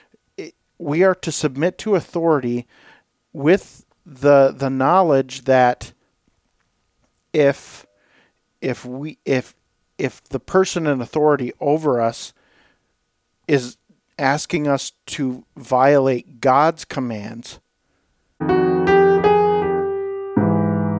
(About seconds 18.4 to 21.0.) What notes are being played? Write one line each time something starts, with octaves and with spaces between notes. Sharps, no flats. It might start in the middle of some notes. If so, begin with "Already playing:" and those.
Already playing: F2 D#3
F#4
G4
G4
G#4
G4
G#2 E3